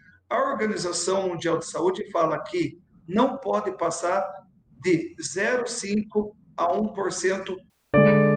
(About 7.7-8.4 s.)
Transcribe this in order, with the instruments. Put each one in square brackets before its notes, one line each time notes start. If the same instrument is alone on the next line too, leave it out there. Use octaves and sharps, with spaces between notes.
[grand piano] D3 G#3 D5